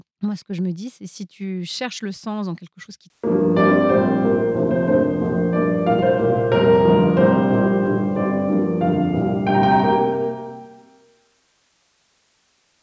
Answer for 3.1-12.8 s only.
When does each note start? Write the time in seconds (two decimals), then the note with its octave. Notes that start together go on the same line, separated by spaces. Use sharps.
3.23 G2 F3 A#3
3.56 G2 G3 C4 D5
3.89 A#1 A#2 G3 C4 C5
4.23 A#1 A#2 A#3
4.55 D2 C3 F3 A#3 C5
4.71 C5
4.87 F1 F2 D3 F3 A#3 C5
5.20 A#1 A#2 F3 A#3
5.53 G2 F3 A#3 D5
5.86 C2 A#2 A#3 F5
6.02 C5
6.19 C2 A#2 A#3
6.52 F2 C3 G3 A#3 A#4
6.84 G1 G2 F3
7.17 C2 A#2 G3 C4 C5
7.50 A#1 A#2 G3
7.83 G2 D3 G3
8.15 G2 D3 G3 C4 D5
8.49 G2 F3 A#3
8.81 G1 F2 D3 F3 F5
9.14 C2 A#2 G3 A#3
9.46 D2 C3 G3 C4 G5
9.54 A#5
9.63 G5
9.71 A#5
9.79 C3 A#3 G5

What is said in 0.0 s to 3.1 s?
moi, ce que je me dis, c'est si tu cherches le sens dans quelque chose qui